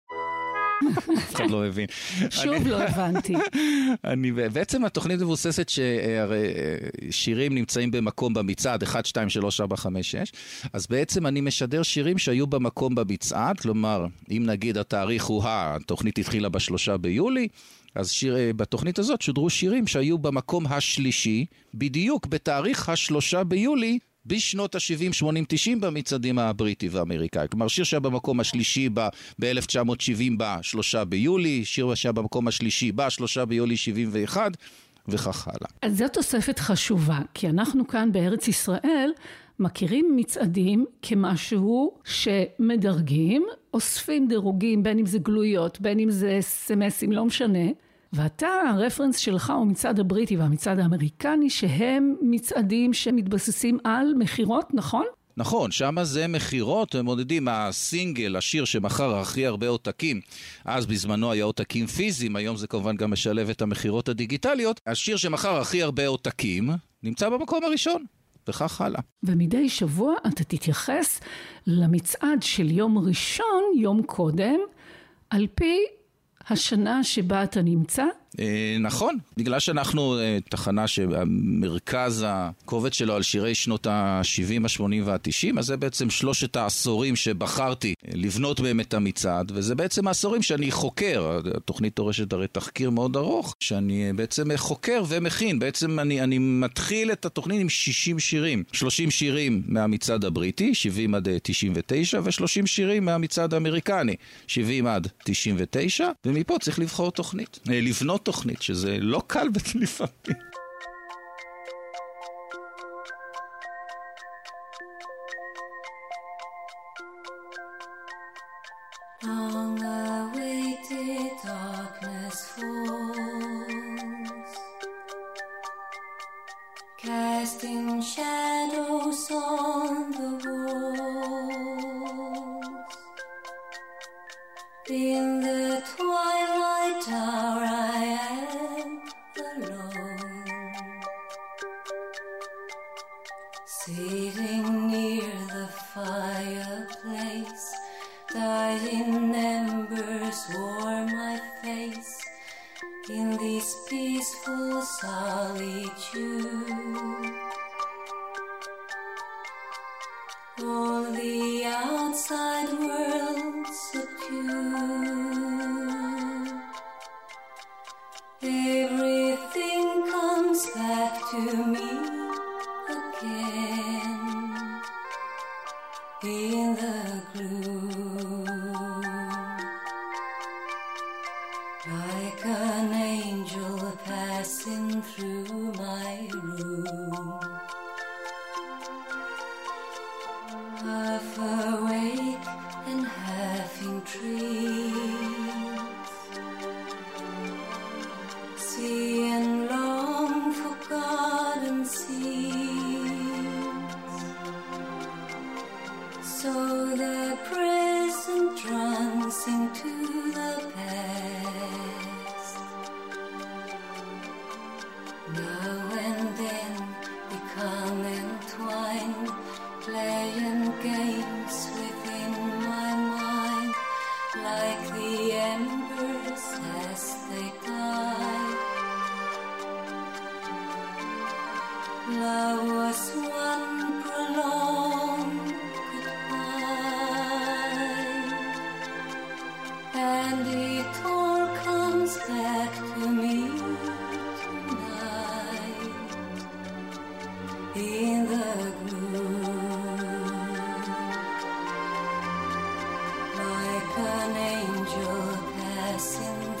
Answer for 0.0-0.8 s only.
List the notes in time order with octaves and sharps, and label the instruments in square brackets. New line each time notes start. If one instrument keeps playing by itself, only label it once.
[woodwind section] E2 B5
[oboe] G#4